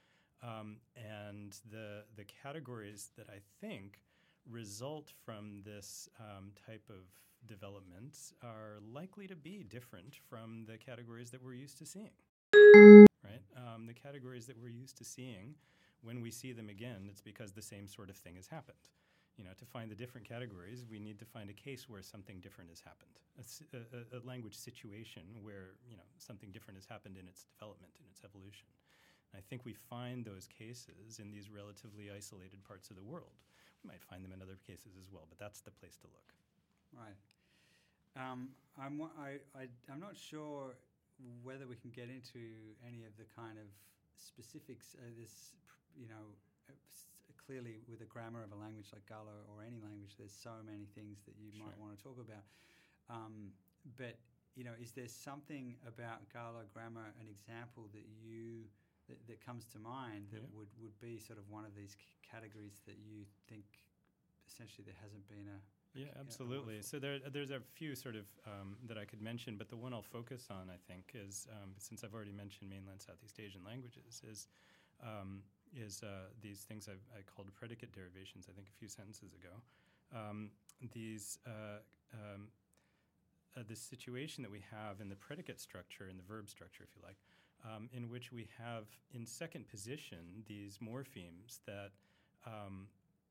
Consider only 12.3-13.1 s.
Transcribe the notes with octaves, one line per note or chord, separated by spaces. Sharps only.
G#4
G#3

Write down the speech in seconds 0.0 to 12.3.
Um, and the the categories that I think result from this um, type of development are likely to be different from the categories that we're used to seeing.